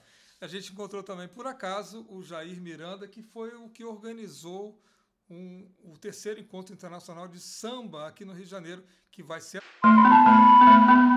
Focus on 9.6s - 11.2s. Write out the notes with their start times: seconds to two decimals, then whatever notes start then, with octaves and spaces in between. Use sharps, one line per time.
9.83 A3 C6
9.97 B5
10.05 B3
10.12 A5
10.26 A3 B5
10.61 B3
10.67 A3
10.88 B3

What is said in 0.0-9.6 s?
É. A gente encontrou também, por acaso, o Jair Miranda, que foi o que organizou um- o terceiro encontro internacional de samba aqui no Rio de Janeiro, que vai ser